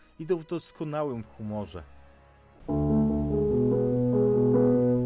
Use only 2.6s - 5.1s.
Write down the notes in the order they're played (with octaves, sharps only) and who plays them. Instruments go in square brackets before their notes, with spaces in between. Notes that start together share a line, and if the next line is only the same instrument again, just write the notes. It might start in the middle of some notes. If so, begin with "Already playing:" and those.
[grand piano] D2
A3
D2
G#3
B2
B3
B2
G#3
B2
B3
B2